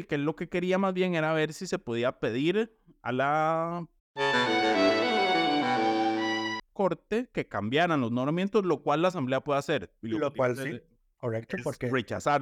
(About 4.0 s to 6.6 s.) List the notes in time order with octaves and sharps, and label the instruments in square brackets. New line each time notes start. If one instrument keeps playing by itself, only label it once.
[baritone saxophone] C#3 [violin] A5
[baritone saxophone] B2
[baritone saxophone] A2 [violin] F#5
[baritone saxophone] A2
[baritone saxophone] G2 [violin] E5
[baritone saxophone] A2
[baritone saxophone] B3 [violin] F#5
[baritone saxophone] A3
G3
F#3
E3
D3
[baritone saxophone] B2 [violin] G5
[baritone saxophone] A2
[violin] B5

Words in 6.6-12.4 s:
corte que cambiaran los nombramientos, lo cual la asamblea puede hacer. Y Lo cual sí, correcto, porque rechazar